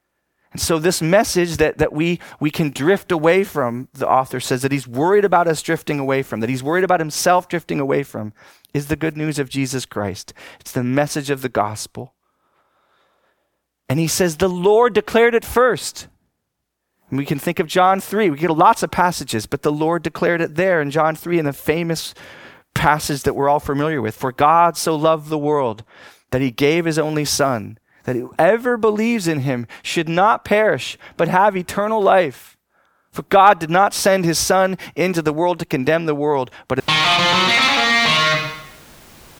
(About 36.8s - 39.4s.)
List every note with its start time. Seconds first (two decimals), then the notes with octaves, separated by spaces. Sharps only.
36.89 D#3
37.03 F3
37.18 F3
37.33 F#3
37.47 A#3
37.57 C4
37.67 C#4
37.77 A#3
38.06 D#3